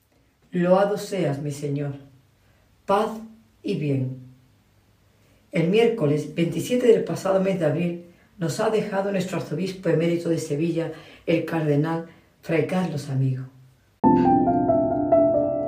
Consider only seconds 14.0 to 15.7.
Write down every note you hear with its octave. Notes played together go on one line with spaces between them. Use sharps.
C2 C3 F3 B3 A5
G5
F5
E5
F5
E5
D5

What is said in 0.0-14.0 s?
Loado seas, mi Señor paz y bien. El miércoles 27 del pasado mes de abril nos ha dejado nuestro arzobispo emérito de Sevilla, el cardenal Fray Carlos Amigo.